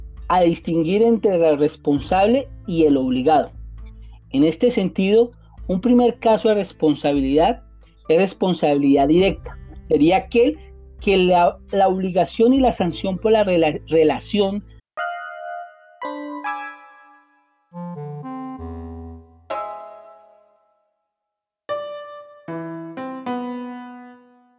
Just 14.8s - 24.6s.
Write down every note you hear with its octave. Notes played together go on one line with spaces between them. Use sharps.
D#5 F5 F#6
D4 C5 B5
G#5 B5 D6 E6 G#6
F3
D3
C4
E2
G#3 E5
D5
E3
C4
B3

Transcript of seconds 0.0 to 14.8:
a distinguir entre el responsable y el obligado. En este sentido, un primer caso de responsabilidad es responsabilidad directa. Sería aquel que la, obligación y la sanción por la relación